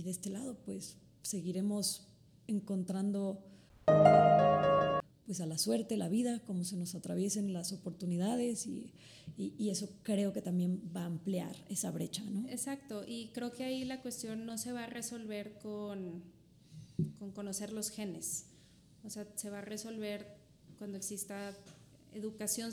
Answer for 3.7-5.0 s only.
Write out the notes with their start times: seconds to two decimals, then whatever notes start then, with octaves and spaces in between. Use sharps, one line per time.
3.88 D#3 G#3 D#5
4.05 F5
4.13 D#5
4.39 C#5
4.63 C#5
4.81 C#5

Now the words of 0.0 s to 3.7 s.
de este lado pues seguiremos encontrando